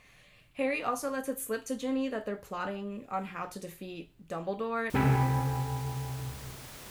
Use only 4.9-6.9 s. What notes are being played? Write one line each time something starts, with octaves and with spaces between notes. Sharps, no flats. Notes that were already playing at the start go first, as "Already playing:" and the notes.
C#2 C3 A4 G5 G#5 B5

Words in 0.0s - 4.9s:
Harry also lets it slip to Ginny that they're plotting on how to defeat Dumbledore,